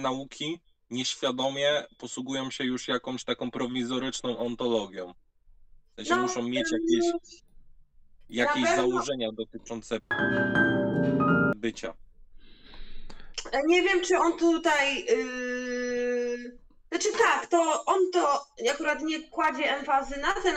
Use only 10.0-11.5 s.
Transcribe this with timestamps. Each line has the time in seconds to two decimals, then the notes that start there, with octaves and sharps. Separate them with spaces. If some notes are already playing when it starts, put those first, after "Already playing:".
10.11 G#6
10.18 C2 A#2 G3 G6
10.37 G6
10.55 C2 A#2 G3 G6
10.91 F2 C#3 G3 A#3
11.20 D#6
11.28 F2 C#3 G3 A#3 F6